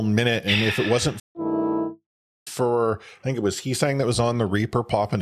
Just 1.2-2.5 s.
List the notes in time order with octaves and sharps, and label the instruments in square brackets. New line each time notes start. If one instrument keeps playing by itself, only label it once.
[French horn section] G2 D#3 A3 E4